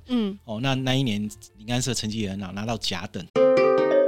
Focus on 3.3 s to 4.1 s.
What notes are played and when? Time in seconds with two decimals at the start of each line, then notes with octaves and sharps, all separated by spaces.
3.36 C4 A4
3.57 G4
3.64 A4
3.78 D#4
3.91 C#5 D#5